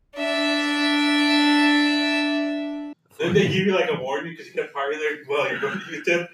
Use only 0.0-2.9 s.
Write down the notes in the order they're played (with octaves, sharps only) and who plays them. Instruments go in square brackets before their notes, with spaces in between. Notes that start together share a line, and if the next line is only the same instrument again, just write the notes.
[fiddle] D4 E5